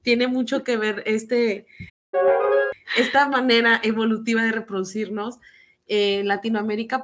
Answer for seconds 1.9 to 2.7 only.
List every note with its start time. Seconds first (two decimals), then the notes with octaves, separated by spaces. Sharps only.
2.13 G4 C#5 F#5
2.27 A#4 B4 F5 G5 G#5
2.39 G#4 C5 C#5 D#6
2.51 F6 G#6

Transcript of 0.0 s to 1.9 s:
tiene mucho que ver este,